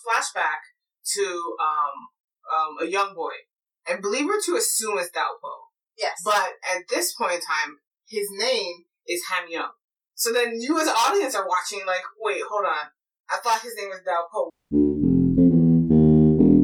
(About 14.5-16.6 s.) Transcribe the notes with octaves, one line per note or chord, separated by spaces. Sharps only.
D2
F1
F2
E2
D#2
E1